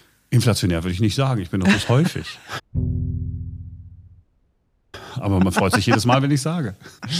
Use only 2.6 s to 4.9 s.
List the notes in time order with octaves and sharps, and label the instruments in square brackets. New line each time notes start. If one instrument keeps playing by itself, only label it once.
[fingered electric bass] G1 E2 B2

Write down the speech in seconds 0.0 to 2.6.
Inflationär würde ich nicht sagen. Ich benutze es häufig.